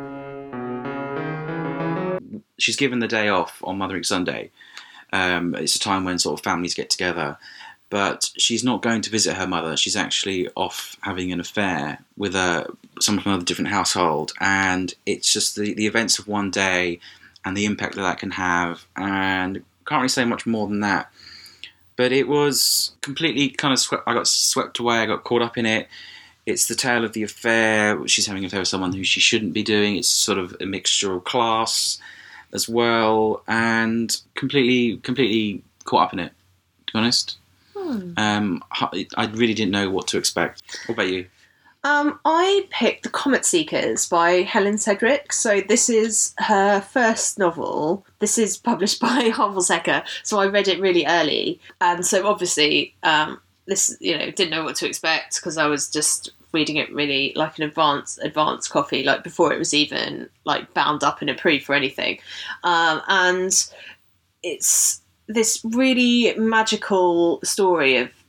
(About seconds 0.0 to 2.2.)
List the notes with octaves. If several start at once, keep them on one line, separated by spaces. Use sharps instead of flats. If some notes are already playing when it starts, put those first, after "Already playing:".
Already playing: C#3
B2
C#3
D#3
E3
C#3
E3
F#3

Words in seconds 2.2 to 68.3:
she's given the day off on Mothering Sunday. Um, it's a time when sort of families get together, but she's not going to visit her mother. She's actually off having an affair with a someone from another different household, and it's just the, the events of one day and the impact that that can have. And can't really say much more than that. But it was completely kind of swept. I got swept away. I got caught up in it. It's the tale of the affair. She's having an affair with someone who she shouldn't be doing. It's sort of a mixture of class as well, and completely, completely caught up in it. To be honest, um, I I really didn't know what to expect. What about you? Um, I picked The Comet Seekers by Helen Sedgwick. So this is her first novel. This is published by Harvill Secker, so I read it really early, and so obviously, um, this you know didn't know what to expect because I was just reading it really like an advanced advanced copy, like before it was even like bound up and approved for anything, um, and it's this really magical story of